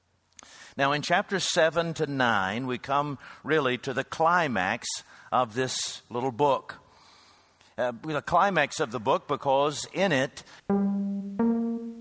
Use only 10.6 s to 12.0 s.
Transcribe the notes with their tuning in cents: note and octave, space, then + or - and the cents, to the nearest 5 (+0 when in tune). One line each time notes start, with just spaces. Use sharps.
G3 +25
A#3 -15